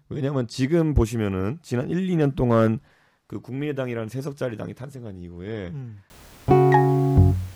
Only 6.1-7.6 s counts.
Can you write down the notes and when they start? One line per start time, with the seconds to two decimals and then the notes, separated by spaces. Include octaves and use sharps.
6.48 C#3 F#4
6.72 G#5 A#6
7.16 A1 F#2